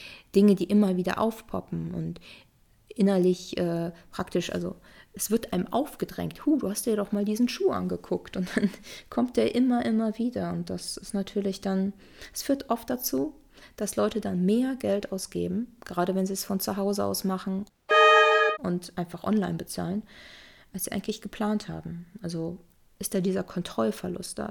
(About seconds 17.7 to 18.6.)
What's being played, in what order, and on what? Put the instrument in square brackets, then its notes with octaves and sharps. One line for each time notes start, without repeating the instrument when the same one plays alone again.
[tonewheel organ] A4 G#5 [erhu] D#5